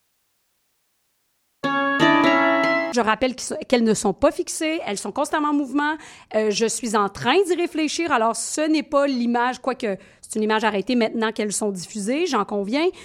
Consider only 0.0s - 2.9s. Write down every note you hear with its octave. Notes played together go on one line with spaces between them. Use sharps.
C#4 C#5
D4 E4 D5 D#5
C#4 E5 A#5
C6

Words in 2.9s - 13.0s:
Je rappelle qu'elles ne sont pas fixées. Elles sont constamment en mouvement. je suis en train d'y réfléchir. Alors, ce n'est pas l'image, quoique c'est une image arrêtée maintenant qu'elles sont diffusées, j'en conviens,